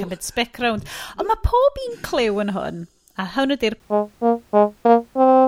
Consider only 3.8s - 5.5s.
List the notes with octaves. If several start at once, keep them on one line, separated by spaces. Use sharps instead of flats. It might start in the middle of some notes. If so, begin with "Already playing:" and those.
G#3
A#3
G#3
A#3
C4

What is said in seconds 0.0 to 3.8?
yn mynd spec round. Ond mae pob un clyw yn hwn, a hwn ydy'r